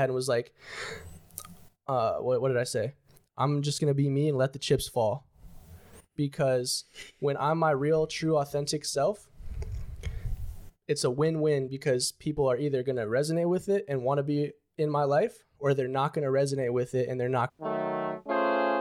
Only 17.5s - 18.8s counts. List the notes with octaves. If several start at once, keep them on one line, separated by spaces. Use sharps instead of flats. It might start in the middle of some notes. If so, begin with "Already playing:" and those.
D#3 F#3 A3
A3 C#4 F4 G#4 C5